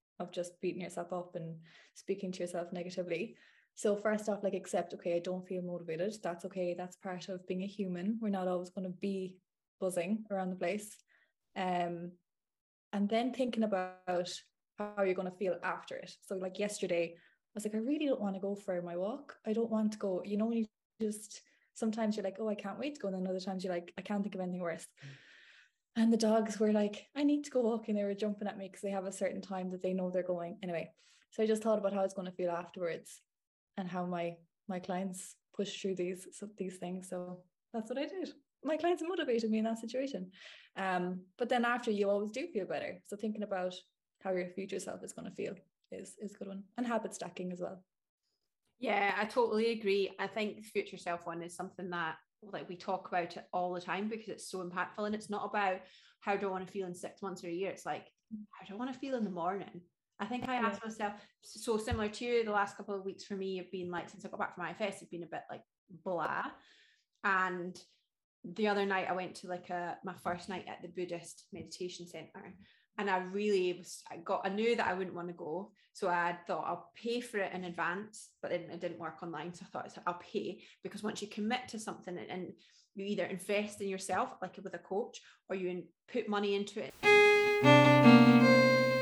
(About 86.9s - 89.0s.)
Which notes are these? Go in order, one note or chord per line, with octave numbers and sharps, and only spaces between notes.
G#4
C3 D4
A#3 B3
C5